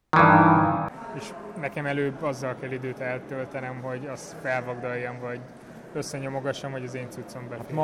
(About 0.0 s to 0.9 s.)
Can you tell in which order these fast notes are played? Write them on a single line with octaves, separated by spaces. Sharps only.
D#3 E3 G2